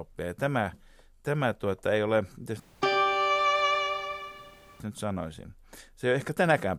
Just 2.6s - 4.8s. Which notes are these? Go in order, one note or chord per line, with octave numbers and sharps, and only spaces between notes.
G4 D5